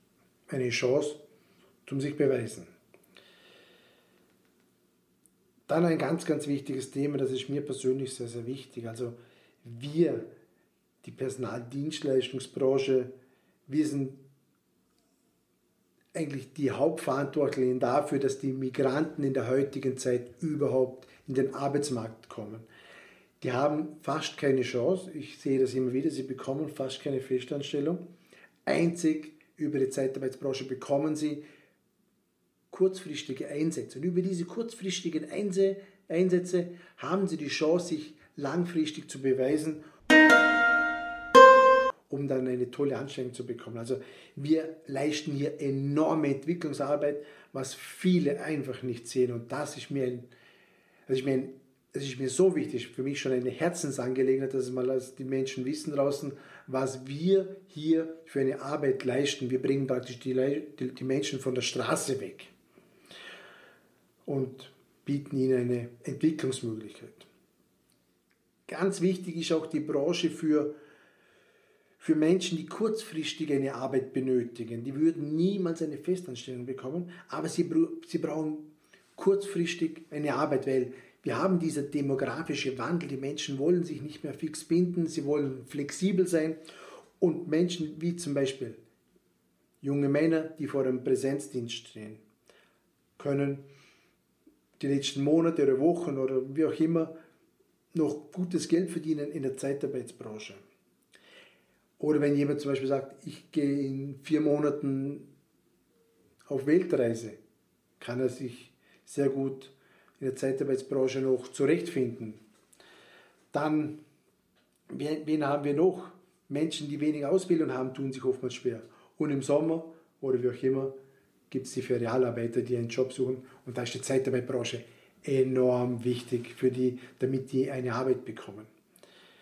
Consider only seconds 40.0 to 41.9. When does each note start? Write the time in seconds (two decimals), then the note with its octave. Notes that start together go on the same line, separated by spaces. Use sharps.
40.10 D#4
40.30 F5
41.35 C5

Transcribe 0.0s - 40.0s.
eine Chance zum sich beweisen. Dann ein ganz, ganz wichtiges Thema, das ist mir persönlich sehr, sehr wichtig. Also wir, die Personaldienstleistungsbranche, wir sind eigentlich die Hauptverantwortlichen dafür, dass die Migranten in der heutigen Zeit überhaupt in den Arbeitsmarkt kommen. Die haben fast keine Chance, ich sehe das immer wieder, sie bekommen fast keine Festanstellung. Einzig über die Zeitarbeitsbranche bekommen sie kurzfristige Einsätze. Und über diese kurzfristigen Einsätze haben sie die Chance, sich langfristig zu beweisen,